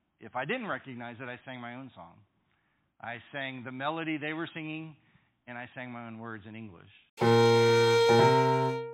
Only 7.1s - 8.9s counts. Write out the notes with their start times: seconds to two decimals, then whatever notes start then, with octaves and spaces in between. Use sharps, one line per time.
7.21 A#2 A#4
8.09 A#2
8.19 C3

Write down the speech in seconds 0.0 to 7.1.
If I didn't recognize it, I sang my own song. I sang the melody they were singing, and I sang my own words in English